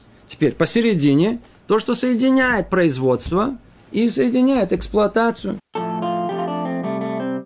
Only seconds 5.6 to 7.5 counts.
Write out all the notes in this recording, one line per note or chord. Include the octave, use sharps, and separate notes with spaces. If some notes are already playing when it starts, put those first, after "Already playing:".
A2 F3 A3 A4
F4
F2 F3 A3 G4
F4
D4
C4
C3 G3 A3
A3
C4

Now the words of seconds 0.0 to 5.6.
Теперь посередине то, что соединяет производство и соединяет эксплуатацию.